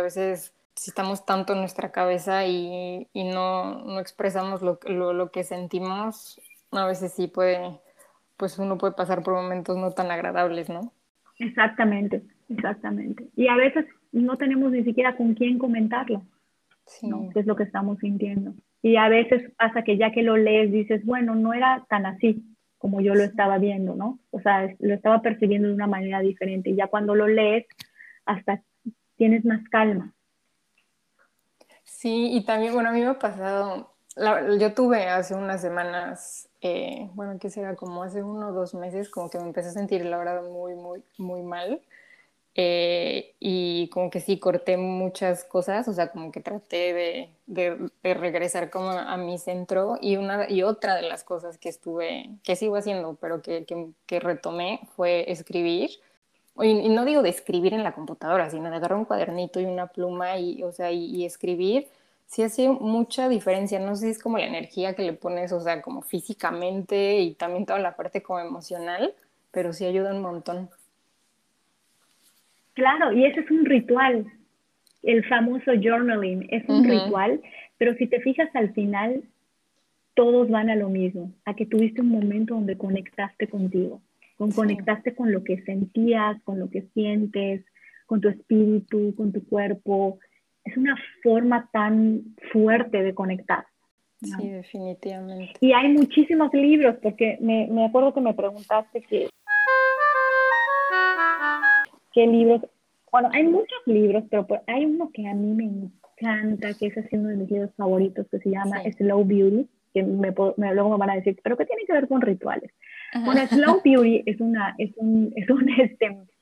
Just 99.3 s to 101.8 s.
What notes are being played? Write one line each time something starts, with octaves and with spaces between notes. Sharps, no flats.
G#5
C5
D5
C5
C5
A#5
C#5
F#4
E4
D4
G#5